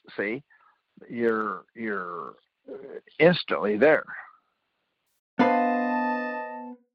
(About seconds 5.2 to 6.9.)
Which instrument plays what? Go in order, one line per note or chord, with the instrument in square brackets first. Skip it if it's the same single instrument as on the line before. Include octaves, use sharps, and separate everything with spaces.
[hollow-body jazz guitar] B3 B4 C5 [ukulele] D4 F5 B5 [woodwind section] D#5 A5